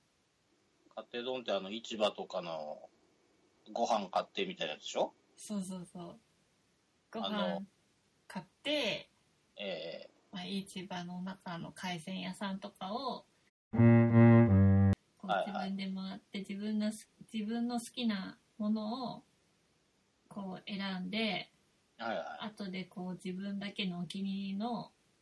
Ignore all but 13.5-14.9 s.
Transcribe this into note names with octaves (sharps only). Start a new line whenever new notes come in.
A#2
A#2
G2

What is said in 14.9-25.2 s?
こう自はいはい。分で回って自分のす自分の好きなものをこう選んでえはいはい。後でこう自分だけのお気に入りの